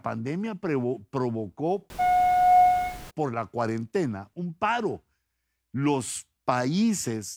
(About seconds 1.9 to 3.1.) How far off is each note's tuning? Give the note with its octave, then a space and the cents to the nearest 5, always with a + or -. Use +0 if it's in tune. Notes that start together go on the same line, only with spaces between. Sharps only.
F#5 -35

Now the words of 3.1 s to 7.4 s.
por la cuarentena un paro, los países